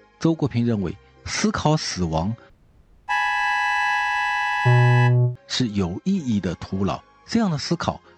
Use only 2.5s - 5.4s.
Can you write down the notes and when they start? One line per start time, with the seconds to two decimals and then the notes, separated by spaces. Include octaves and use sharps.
3.09 G#5 A5 B5
4.65 B2